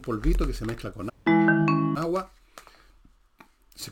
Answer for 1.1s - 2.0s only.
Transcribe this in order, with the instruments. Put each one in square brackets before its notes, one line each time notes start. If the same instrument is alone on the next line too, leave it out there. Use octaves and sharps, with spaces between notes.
[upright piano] E3 [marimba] G#3
[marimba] D#3
C#4